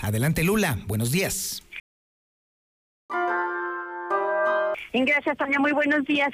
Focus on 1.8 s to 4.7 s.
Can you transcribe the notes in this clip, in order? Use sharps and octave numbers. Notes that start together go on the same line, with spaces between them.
F4 B5 D6
A4 C5
G3 G4 D#5
B5 C6 D#6